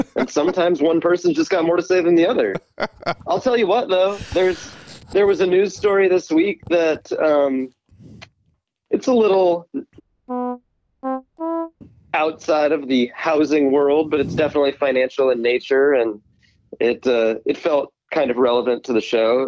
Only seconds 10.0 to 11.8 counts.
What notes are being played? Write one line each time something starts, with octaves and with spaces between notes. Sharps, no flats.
B3
C4
E4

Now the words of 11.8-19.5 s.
outside of the housing world, but it's definitely financial in nature, and it uh, it felt kind of relevant to the show.